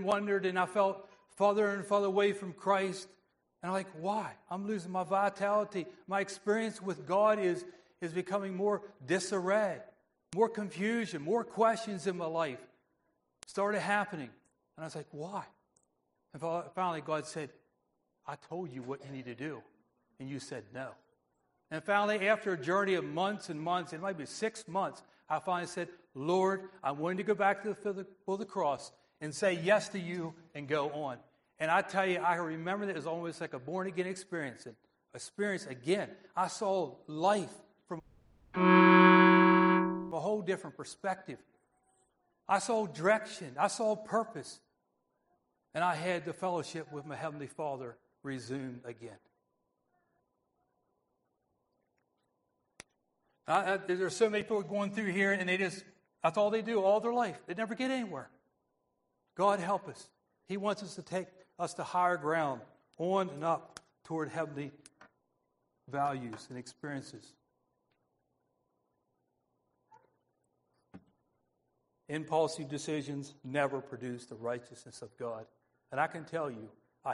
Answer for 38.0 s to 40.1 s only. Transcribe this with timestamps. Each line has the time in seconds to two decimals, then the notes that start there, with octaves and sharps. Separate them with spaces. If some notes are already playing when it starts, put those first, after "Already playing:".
38.58 F#3 E4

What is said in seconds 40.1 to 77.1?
a whole different perspective. I saw direction. I saw purpose. And I had the fellowship with my Heavenly Father resumed again. I, I, there's so many people going through here, and they just, that's all they do all their life. They never get anywhere. God help us. He wants us to take us to higher ground, on and up toward heavenly values and experiences. Impulsive decisions never produce the righteousness of God. And I can tell you, I